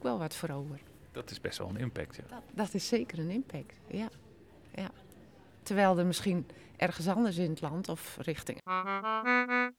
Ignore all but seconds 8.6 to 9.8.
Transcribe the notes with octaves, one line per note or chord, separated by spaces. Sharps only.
F#3
G3
A3
B3
B3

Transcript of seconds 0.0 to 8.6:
wel wat voor over. Dat is best wel een impact. Ja. Dat, dat is zeker een impact, ja. ja. Terwijl er misschien ergens anders in het land of richting